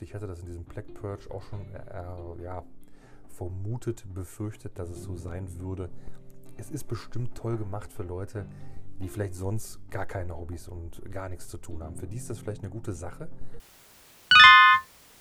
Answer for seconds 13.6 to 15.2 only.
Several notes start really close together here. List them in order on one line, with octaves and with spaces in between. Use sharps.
F#6 D#6 A6 C6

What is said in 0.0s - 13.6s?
Ich hatte das in diesem Black Purge auch schon äh, ja, vermutet, befürchtet, dass es so sein würde. Es ist bestimmt toll gemacht für Leute, die vielleicht sonst gar keine Hobbys und gar nichts zu tun haben. Für die ist das vielleicht eine gute Sache,